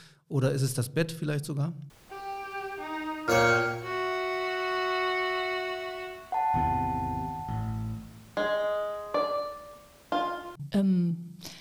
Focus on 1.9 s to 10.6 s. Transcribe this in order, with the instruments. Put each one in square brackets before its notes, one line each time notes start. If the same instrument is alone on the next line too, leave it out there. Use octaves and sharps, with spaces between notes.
[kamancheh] G4
D#4
[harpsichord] A#2 C#5 C#6 [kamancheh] A#3 G5 [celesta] F6
[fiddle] F#4 E5
[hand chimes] F#5 A5
[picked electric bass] G#1 E2 C3
A1
[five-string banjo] G#3
D5
F4